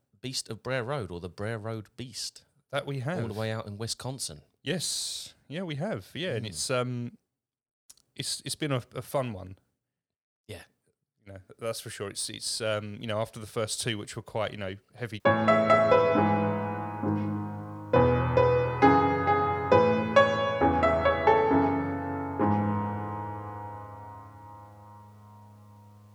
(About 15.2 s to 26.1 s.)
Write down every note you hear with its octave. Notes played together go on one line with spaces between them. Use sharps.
A2 E3 C#5
E5
E5
B4
G#2 E3
G#2 D#3
E2 B2 B4
B4
F#2 C#3 E3 G#4
G#4
A2 E3 B4
C#5
E2 C#3 E3
E5
C#5
A4
F#2 C#3 E3
G#2 E3